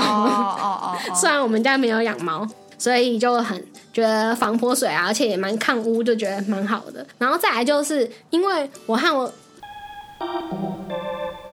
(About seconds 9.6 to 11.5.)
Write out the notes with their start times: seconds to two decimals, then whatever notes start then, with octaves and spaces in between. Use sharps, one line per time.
9.63 G#5
10.21 E4 F4 G5 A#5 D6
10.51 E3 F#3 G3
10.90 C5 D5 A5